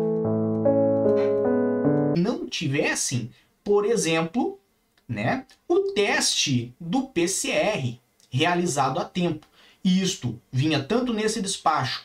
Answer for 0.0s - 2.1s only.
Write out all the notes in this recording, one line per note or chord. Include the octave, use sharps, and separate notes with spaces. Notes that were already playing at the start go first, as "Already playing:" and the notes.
Already playing: E3 A3
A2
C#4
G#3
B3
D3